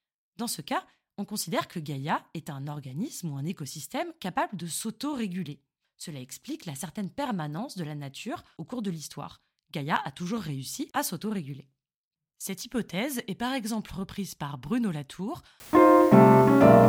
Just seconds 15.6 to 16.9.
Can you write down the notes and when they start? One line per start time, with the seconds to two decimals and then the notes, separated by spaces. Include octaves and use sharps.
15.73 D#4 F4 C5
16.11 C3 G3 A3
16.47 C#4
16.61 B1 G#3 A#3 D5 E5